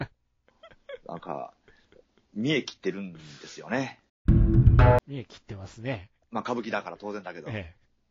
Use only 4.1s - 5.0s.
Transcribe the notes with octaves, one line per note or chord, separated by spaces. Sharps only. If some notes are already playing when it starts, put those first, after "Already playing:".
A2
B2
A#2
B2